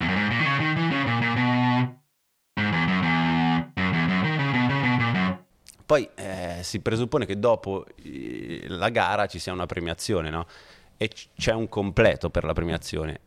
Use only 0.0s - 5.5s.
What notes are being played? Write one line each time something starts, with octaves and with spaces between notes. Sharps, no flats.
E2
F#2
G#2
A#2
D#3
C#3
D#3
E3
C#3
A#2
A#2
B2
G#2
E2
F#2
E2
F#2
E2
F#2
D#3
C#3
B2
C#3
B2
A#2
F#2